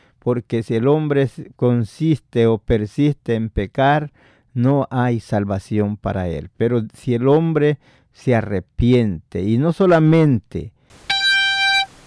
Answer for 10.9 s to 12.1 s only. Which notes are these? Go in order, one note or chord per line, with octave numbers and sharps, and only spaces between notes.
G5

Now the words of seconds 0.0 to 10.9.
porque si el hombre consiste o persiste en pecar, no hay salvación para él. Pero si el hombre se arrepiente, y no solamente